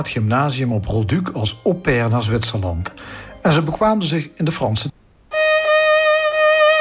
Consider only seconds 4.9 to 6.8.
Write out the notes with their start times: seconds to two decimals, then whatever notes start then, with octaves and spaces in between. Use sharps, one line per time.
5.33 D#5
5.67 D#5
6.34 D#5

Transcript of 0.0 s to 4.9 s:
het gymnasium op Rolduc als au pair naar Zwitserland. En ze bekwaamde zich in de Franse